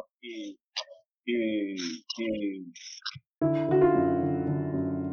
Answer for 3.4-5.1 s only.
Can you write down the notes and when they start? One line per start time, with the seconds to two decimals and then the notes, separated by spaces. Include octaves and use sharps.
3.41 D3 E4
3.69 D3 F#4
3.81 F4
3.94 F#2
4.21 D3
4.47 D3
4.74 F#2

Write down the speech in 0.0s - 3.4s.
que, que, que,